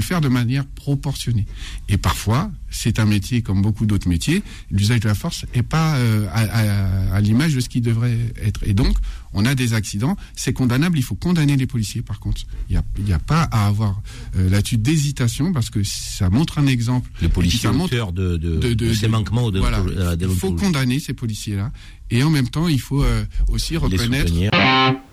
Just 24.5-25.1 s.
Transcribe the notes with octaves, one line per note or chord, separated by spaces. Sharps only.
F3
G2
C3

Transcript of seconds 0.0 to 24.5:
le faire de manière proportionnée. Et parfois, c'est un métier comme beaucoup d'autres métiers, l'usage de la force n'est pas euh, à, à- à l'image de ce qui devrait être. Et donc, on a des accidents, c'est condamnable, il faut condamner les policiers par contre. Il n'y a, pas à avoir euh, là-dessus d'hésitation parce que ça montre un exemple. Le policier montre de, de, de- de- ces manquements de voilà. Il faut condamner ces policiers-là. Et en même temps, il faut euh, aussi reconnaître,